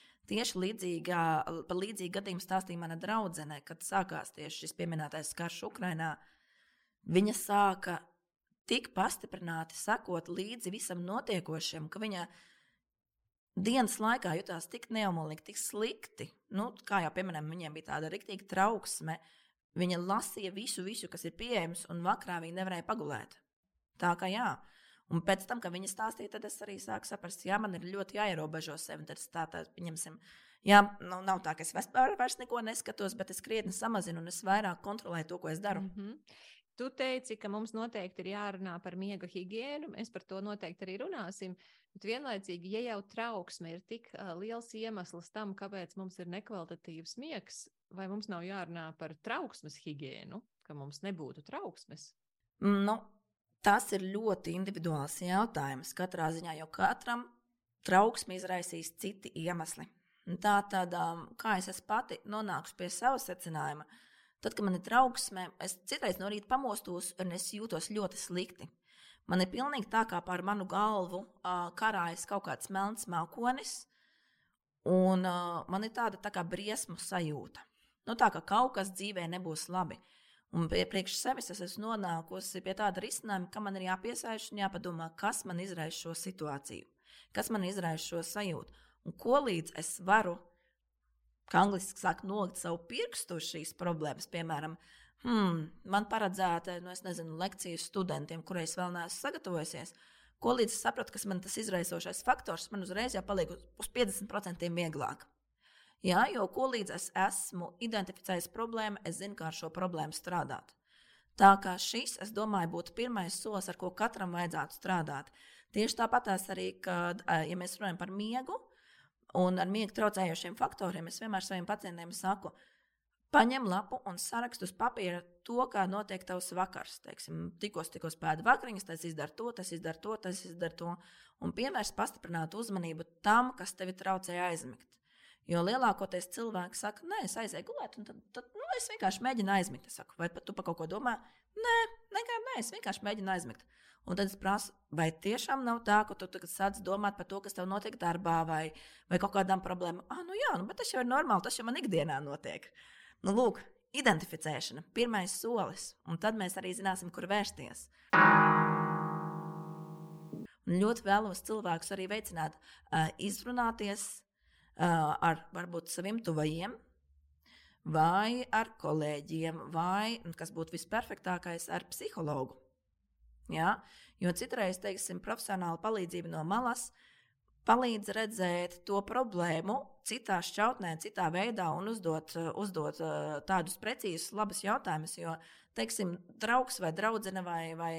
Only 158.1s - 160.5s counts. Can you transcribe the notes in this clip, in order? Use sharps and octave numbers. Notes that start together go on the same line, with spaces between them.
D#3 E3 F#3 G#3